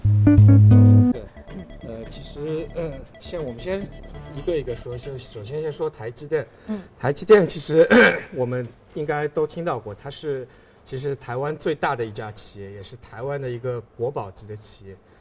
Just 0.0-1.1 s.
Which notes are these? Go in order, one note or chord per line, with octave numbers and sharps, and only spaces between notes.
G#2
D4
G#2
C#4
G#2 B3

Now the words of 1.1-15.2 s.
对，嗯，呃，其实，嗯，先我们先一个一个说，就首先先说台积电。嗯，台积电其实我们应该都听到过，它是其实台湾最大的一家企业，也是台湾的一个国宝级的企业。